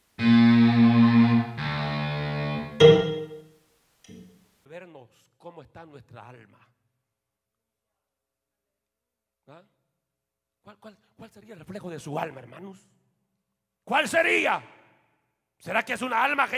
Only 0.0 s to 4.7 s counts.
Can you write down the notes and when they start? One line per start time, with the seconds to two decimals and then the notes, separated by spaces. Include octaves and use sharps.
0.19 A#2
1.58 D2
2.80 D#3 A#4